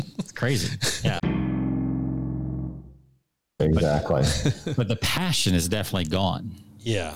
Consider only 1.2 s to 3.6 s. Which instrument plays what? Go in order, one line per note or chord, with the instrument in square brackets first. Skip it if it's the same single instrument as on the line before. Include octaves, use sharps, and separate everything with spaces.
[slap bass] C2 C3 D#3 F3